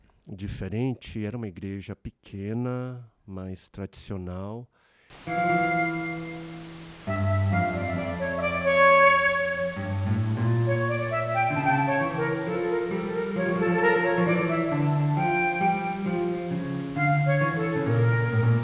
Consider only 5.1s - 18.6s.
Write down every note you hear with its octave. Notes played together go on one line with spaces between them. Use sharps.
E3 F5
F3
E3
G2 E5
E5
F2 F5
D5
E5
F2 D5
C#5
E5
D5
C#5
G2
A2
A#2
C#5
D5
E5
G5
D3
C#3 A5
G5
A5
C#5
E3
A#4
F3 A4
A#4
G3 A4
A#4
F3 C#5
G3
F3
A4
F3
A4
A#4
F3
C#5
F3
E3 D5
E5
D3 A5
A5
F3 G5
G3
F3
C#3
D3 F5
C#5
E3
A4
C#3
A#2 A#4
A2
A#2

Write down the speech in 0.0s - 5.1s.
diferente. Era uma igreja pequena, mais tradicional